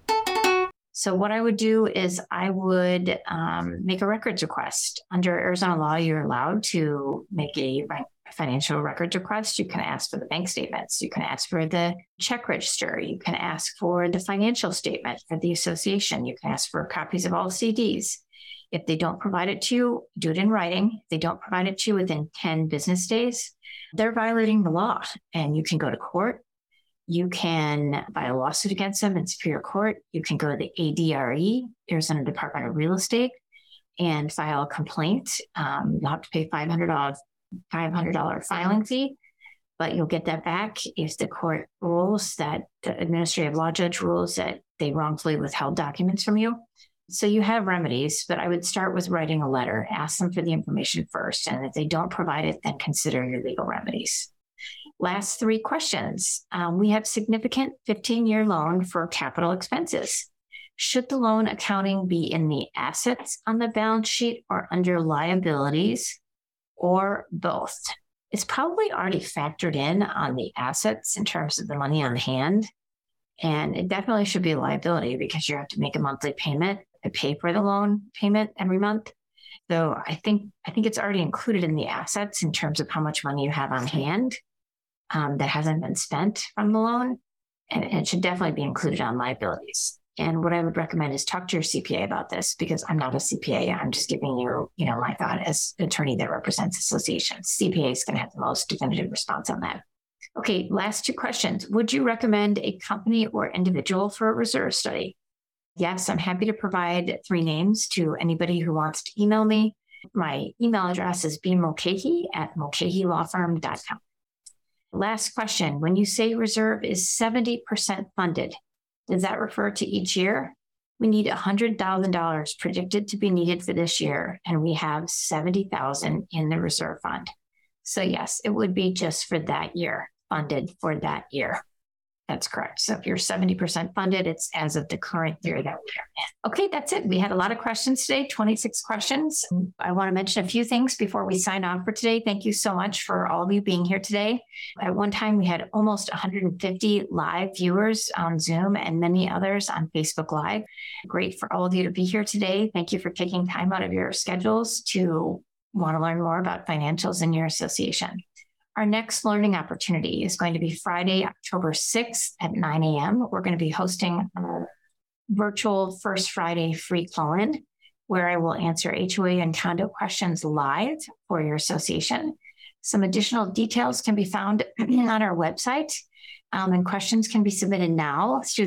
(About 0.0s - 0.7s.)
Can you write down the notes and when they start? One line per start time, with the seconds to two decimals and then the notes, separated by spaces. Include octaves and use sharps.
0.09 A4
0.27 F#4
0.35 A4
0.44 F#4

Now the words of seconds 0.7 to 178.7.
So what I would do is I would um, make a records request. Under Arizona law, you're allowed to make a financial records request. You can ask for the bank statements. You can ask for the check register. You can ask for the financial statement for the association. You can ask for copies of all CDs. If they don't provide it to you, do it in writing. If they don't provide it to you within 10 business days, they're violating the law and you can go to court. You can file a lawsuit against them in Superior Court. You can go to the ADRE, Arizona Department of Real Estate, and file a complaint. Um, you'll have to pay $500, $500 filing fee, but you'll get that back if the court rules that the administrative law judge rules that they wrongfully withheld documents from you. So you have remedies, but I would start with writing a letter, ask them for the information first. And if they don't provide it, then consider your legal remedies. Last three questions. Um, we have significant 15 year loan for capital expenses. Should the loan accounting be in the assets on the balance sheet or under liabilities or both? It's probably already factored in on the assets in terms of the money on hand. And it definitely should be a liability because you have to make a monthly payment to pay for the loan payment every month. So I think I think it's already included in the assets in terms of how much money you have on hand um, that hasn't been spent from the loan, and, it should definitely be included on liabilities. And what I would recommend is talk to your CPA about this because I'm not a CPA. I'm just giving you, you know, my thought as attorney that represents associations. CPA is going to have the most definitive response on that. Okay, last two questions. Would you recommend a company or individual for a reserve study? Yes, I'm happy to provide three names to anybody who wants to email me. My email address is bmulcahy at mulcahylawfirm.com. Last question. When you say reserve is 70% funded, does that refer to each year? We need $100,000 predicted to be needed for this year, and we have 70,000 in the reserve fund. So yes, it would be just for that year, funded for that year. That's correct. So if you're 70% funded, it's as of the current year that we are in. Okay, that's it. We had a lot of questions today, 26 questions. I want to mention a few things before we sign off for today. Thank you so much for all of you being here today. At one time, we had almost 150 live viewers on Zoom and many others on Facebook Live. Great for all of you to be here today. Thank you for taking time out of your schedules to want to learn more about financials in your association. Our next learning opportunity is going to be Friday, October 6th at 9 a.m. We're going to be hosting our virtual First Friday free call in where I will answer HOA and condo questions live for your association. Some additional details can be found on our website. Um, and questions can be submitted now through